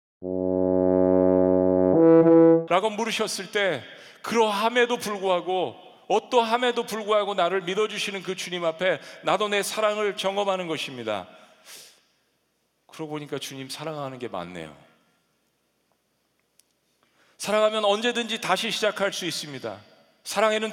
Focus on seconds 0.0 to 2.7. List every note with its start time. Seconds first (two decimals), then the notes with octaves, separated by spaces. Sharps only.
0.23 F#2
1.94 E3
2.24 E3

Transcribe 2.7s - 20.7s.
라고 물으셨을 때 그러함에도 불구하고 어떠함에도 불구하고 나를 믿어주시는 그 주님 앞에 나도 내 사랑을 점검하는 것입니다. 그러고 보니까 주님 사랑하는 게 맞네요. 사랑하면 언제든지 다시 시작할 수 있습니다. 사랑에는